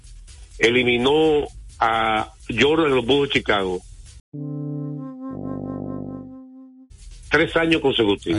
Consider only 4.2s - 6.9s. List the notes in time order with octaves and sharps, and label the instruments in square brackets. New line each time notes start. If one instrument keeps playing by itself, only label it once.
[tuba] D3 [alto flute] C4
[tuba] G1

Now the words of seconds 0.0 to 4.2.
eliminó a Jordan en los Bulls de Chicago